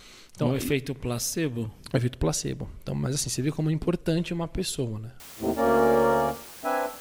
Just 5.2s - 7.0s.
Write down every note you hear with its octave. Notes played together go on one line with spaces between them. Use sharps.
D#2 A2 C3
D2 A#3 C#4 A#4 D5
C4 D4 B4 E5 G#5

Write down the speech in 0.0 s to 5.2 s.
Então, um efeito placebo? Efeito placebo. Então, mas assim, você vê como é importante uma pessoa, né?